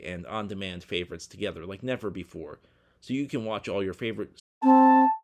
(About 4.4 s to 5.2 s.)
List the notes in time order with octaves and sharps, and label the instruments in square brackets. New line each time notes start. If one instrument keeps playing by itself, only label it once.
[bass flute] C4 [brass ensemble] A5